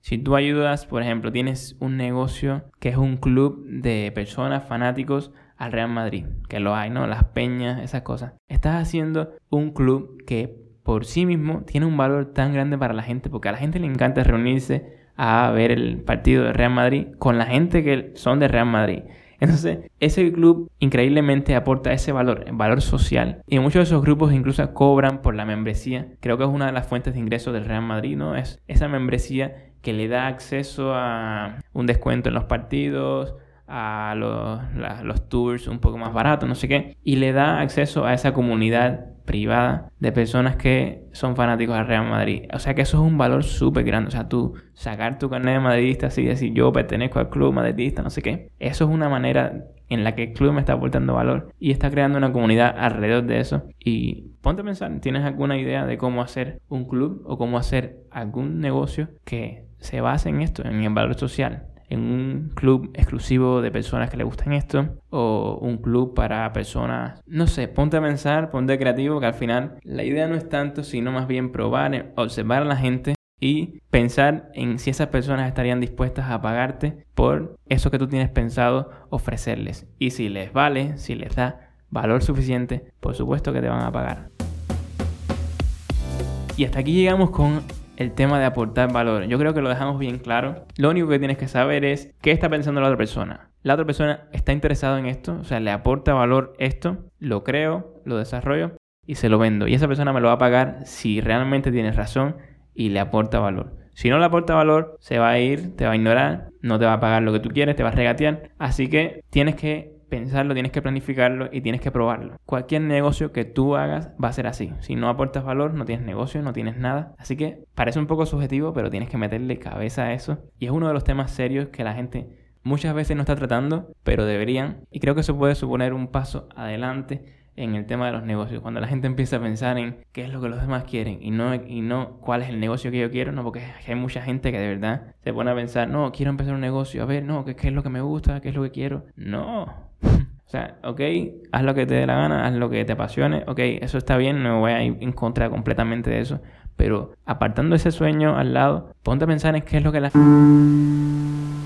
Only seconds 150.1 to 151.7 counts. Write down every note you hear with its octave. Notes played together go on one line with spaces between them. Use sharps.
D3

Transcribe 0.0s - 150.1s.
Si tú ayudas, por ejemplo, tienes un negocio que es un club de personas fanáticos al Real Madrid, que lo hay, ¿no? Las peñas, esas cosas. Estás haciendo un club que por sí mismo tiene un valor tan grande para la gente, porque a la gente le encanta reunirse a ver el partido de Real Madrid con la gente que son de Real Madrid. Entonces, ese club increíblemente aporta ese valor, el valor social. Y muchos de esos grupos incluso cobran por la membresía. Creo que es una de las fuentes de ingresos del Real Madrid, ¿no? Es esa membresía que le da acceso a un descuento en los partidos, a los, los, tours un poco más baratos, no sé qué, y le da acceso a esa comunidad privada de personas que son fanáticos del Real Madrid. O sea que eso es un valor súper grande. O sea, tú sacar tu carnet de madridista así, decir yo pertenezco al club madridista, no sé qué. Eso es una manera en la que el club me está aportando valor y está creando una comunidad alrededor de eso. Y ponte a pensar, ¿tienes alguna idea de cómo hacer un club o cómo hacer algún negocio que se base en esto, en el valor social? En un club exclusivo de personas que le gustan esto o un club para personas, no sé, ponte a pensar, ponte creativo que al final la idea no es tanto sino más bien probar, observar a la gente y pensar en si esas personas estarían dispuestas a pagarte por eso que tú tienes pensado ofrecerles y si les vale, si les da valor suficiente, por supuesto que te van a pagar. Y hasta aquí llegamos con el tema de aportar valor. Yo creo que lo dejamos bien claro. Lo único que tienes que saber es qué está pensando la otra persona. La otra persona está interesada en esto, o sea, le aporta valor esto, lo creo, lo desarrollo y se lo vendo. Y esa persona me lo va a pagar si realmente tienes razón y le aporta valor. Si no le aporta valor, se va a ir, te va a ignorar, no te va a pagar lo que tú quieres, te va a regatear. Así que tienes que pensarlo, tienes que planificarlo y tienes que probarlo. Cualquier negocio que tú hagas va a ser así. Si no aportas valor, no tienes negocio, no tienes nada. Así que parece un poco subjetivo, pero tienes que meterle cabeza a eso. Y es uno de los temas serios que la gente muchas veces no está tratando, pero deberían. Y creo que eso puede suponer un paso adelante en el tema de los negocios. Cuando la gente empieza a pensar en qué es lo que los demás quieren y no, y no cuál es el negocio que yo quiero, no, porque hay mucha gente que de verdad se pone a pensar, no, quiero empezar un negocio, a ver, no, qué, es lo que me gusta, qué es lo que quiero. No, o sea, ok, haz lo que te dé la gana, haz lo que te apasione, ok, eso está bien, no voy a ir en contra completamente de eso, pero apartando ese sueño al lado, ponte a pensar en qué es lo que la